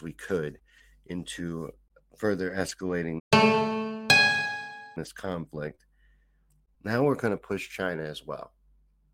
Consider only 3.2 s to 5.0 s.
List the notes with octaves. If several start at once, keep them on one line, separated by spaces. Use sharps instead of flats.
A3
G#5